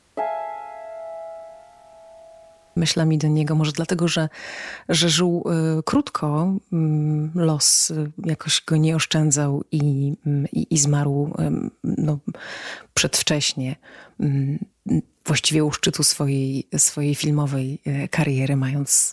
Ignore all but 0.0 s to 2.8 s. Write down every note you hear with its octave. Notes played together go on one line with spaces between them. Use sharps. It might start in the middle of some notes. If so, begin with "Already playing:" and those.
E5 F5 G#5 A5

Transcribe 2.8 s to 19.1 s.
myślami do niego. Może dlatego, że, że żył e, krótko, mm, los jakoś go nie oszczędzał i, mm, i, i zmarł no, przedwcześnie mm, właściwie u szczytu swojej, swojej filmowej kariery, mając